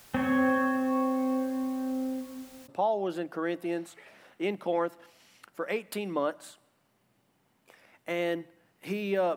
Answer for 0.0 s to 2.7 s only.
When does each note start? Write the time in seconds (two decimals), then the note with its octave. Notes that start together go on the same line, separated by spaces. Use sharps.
0.14 C4 C#5